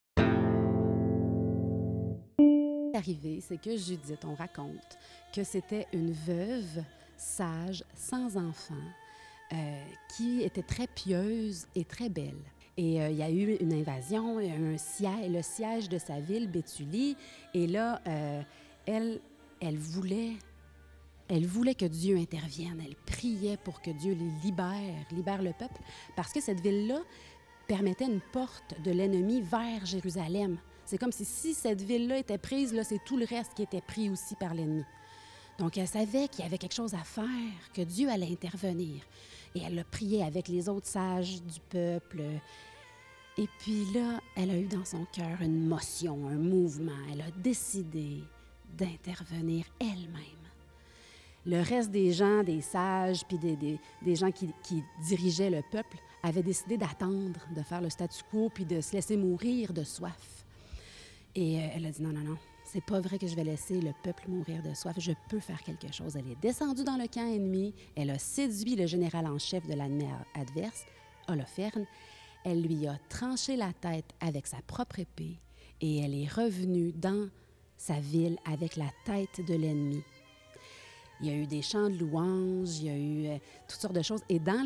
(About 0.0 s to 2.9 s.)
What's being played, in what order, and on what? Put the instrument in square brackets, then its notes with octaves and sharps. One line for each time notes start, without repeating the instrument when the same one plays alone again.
[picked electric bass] F2 A2 C3
[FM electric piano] D4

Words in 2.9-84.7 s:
arrivé, c'est que Judith, on raconte que c'était une veuve sage, sans enfant, euh, qui était très pieuse et très belle. Et euh, il y a eu une invasion, un siège, le siège de sa ville, Béthulie. Et là, euh, elle, elle voulait elle voulait que Dieu intervienne. Elle priait pour que Dieu les libère, libère le peuple, parce que cette ville-là permettait une porte de l'ennemi vers Jérusalem. C'est comme si, si cette ville-là était prise, là, c'est tout le reste qui était pris aussi par l'ennemi. Donc, elle savait qu'il y avait quelque chose à faire, que Dieu allait intervenir. Et elle a prié avec les autres sages du peuple. Et puis là, elle a eu dans son cœur une motion, un mouvement. Elle a décidé d'intervenir elle-même le reste des gens, des sages, puis des, gens qui, dirigeaient le peuple, avaient décidé d'attendre, de faire le statu quo, puis de se laisser mourir de soif. Et euh, elle a dit non, non, non, c'est pas vrai que je vais laisser le peuple mourir de soif, je peux faire quelque chose. Elle est descendue dans le camp ennemi, elle a séduit le général en chef de l'année adverse, Holoferne, elle lui a tranché la tête avec sa propre épée, et elle est revenue dans sa ville avec la tête de l'ennemi il y a eu des chants de louanges, il y a eu euh, toutes sortes de choses. Et dans